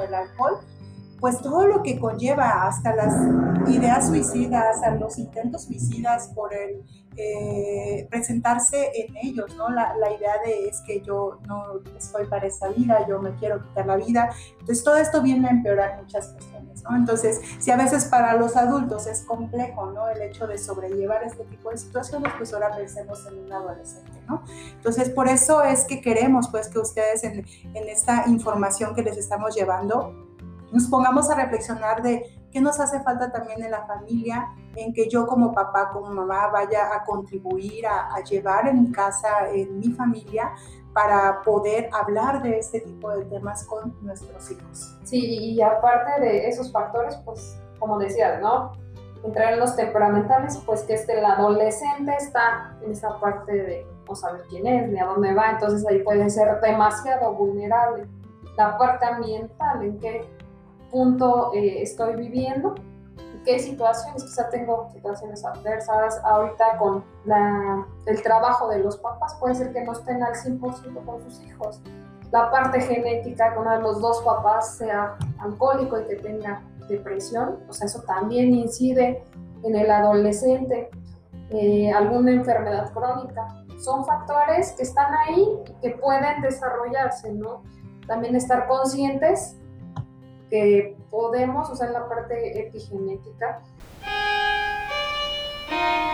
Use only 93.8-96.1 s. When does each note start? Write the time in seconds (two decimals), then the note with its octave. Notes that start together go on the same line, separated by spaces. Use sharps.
94.02 G#4 G5
94.89 D5
95.68 D#4 F4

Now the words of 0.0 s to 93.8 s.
del alcohol, pues todo lo que conlleva hasta las ideas suicidas, hasta los intentos suicidas por el eh, presentarse en ellos, ¿no? La, la, idea de es que yo no estoy para esta vida, yo me quiero quitar la vida. Entonces todo esto viene a empeorar muchas cuestiones, ¿no? Entonces, si a veces para los adultos es complejo, ¿no? El hecho de sobrellevar este tipo de situaciones, pues ahora pensemos en un adolescente, ¿no? Entonces, por eso es que queremos, pues, que ustedes en, en esta información que les estamos llevando, nos pongamos a reflexionar de qué nos hace falta también en la familia, en que yo como papá, como mamá vaya a contribuir, a, llevar en mi casa, en mi familia, para poder hablar de este tipo de temas con nuestros hijos. Sí, y aparte de esos factores, pues como decías, ¿no? Entrar en los temperamentales, pues que este, el adolescente está en esa parte de no saber quién es, ni a dónde va, entonces ahí puede ser demasiado vulnerable. La parte ambiental, en que punto eh, estoy viviendo qué situaciones, quizá tengo situaciones adversas ahorita con la, el trabajo de los papás, puede ser que no estén al 100% con sus hijos. La parte genética, que uno de los dos papás sea alcohólico y que tenga depresión, sea, eso también incide en el adolescente, eh, alguna enfermedad crónica. Son factores que están ahí y que pueden desarrollarse, ¿no? También estar conscientes que podemos usar la parte epigenética,